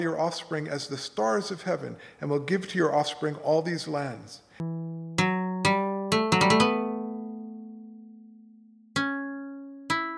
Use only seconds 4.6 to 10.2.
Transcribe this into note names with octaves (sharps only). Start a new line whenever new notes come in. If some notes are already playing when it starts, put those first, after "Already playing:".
Already playing: E3
F#3
G3
A3
F#3
G3
A3
B3
C#4
E4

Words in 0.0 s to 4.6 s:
your offspring as the stars of heaven, and will give to your offspring all these lands